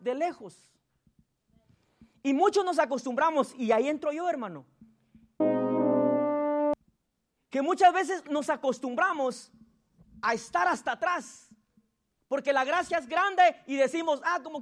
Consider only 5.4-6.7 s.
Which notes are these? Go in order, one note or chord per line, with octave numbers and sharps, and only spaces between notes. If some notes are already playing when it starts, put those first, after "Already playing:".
Already playing: B2 G#3 C4 D#4
D4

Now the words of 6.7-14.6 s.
que muchas veces nos acostumbramos a estar hasta atrás, porque la gracia es grande y decimos, ah, como